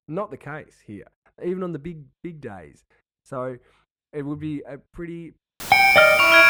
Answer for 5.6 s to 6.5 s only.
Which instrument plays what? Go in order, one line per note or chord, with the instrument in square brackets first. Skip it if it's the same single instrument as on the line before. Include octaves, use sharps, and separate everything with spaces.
[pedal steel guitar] G5 [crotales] C#7 D7
[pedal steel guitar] D5 D#5 F6
[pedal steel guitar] E4 [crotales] C#6 D7 F7
[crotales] F6 G#6 D7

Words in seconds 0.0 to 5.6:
Not the case here, even on the big big days. So it would be a pretty.